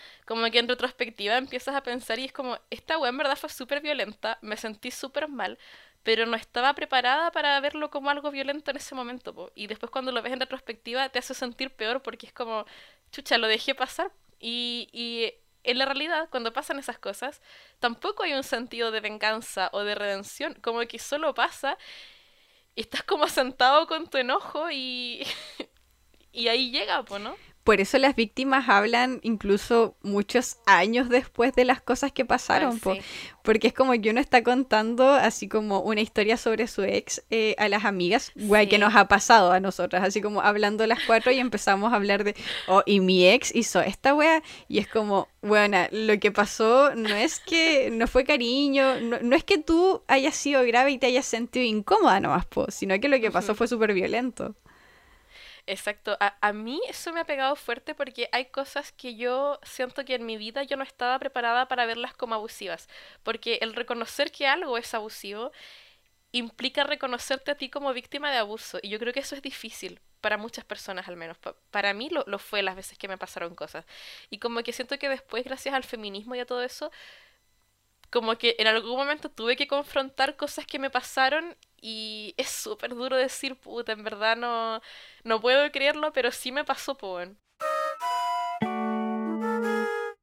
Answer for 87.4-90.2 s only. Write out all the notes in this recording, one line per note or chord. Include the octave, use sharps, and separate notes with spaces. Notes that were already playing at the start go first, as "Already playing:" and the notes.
C#5 D#5 E6
F5 B5
A3 F#4 D5 F#5
E4
A4 A#4
G#4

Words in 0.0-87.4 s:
como que en retrospectiva empiezas a pensar y es como, esta weá en verdad fue súper violenta, me sentí súper mal, pero no estaba preparada para verlo como algo violento en ese momento, y después cuando lo ves en retrospectiva te hace sentir peor porque es como, chucha, lo dejé pasar, y, y en la realidad, cuando pasan esas cosas, tampoco hay un sentido de venganza o de redención, como que solo pasa y estás como sentado con tu enojo y, y ahí llega, pues, ¿no? Por eso las víctimas hablan incluso muchos años después de las cosas que pasaron, Ah, sí. porque es como que uno está contando así como una historia sobre su ex eh, a las amigas, güey, que nos ha pasado a nosotras, así como hablando las cuatro y empezamos a hablar de, oh, y mi ex hizo esta wea, y es como, bueno, lo que pasó no es que no fue cariño, no, no es que tú hayas sido grave y te hayas sentido incómoda nomás, po, sino que lo que pasó fue súper violento. Exacto, a, a mí eso me ha pegado fuerte porque hay cosas que yo siento que en mi vida yo no estaba preparada para verlas como abusivas, porque el reconocer que algo es abusivo implica reconocerte a ti como víctima de abuso y yo creo que eso es difícil para muchas personas al menos. Pa- para mí lo, lo fue las veces que me pasaron cosas y como que siento que después gracias al feminismo y a todo eso como que en algún momento tuve que confrontar cosas que me pasaron y es súper duro decir, puta, en verdad no, no puedo creerlo, pero sí me pasó, po, weón.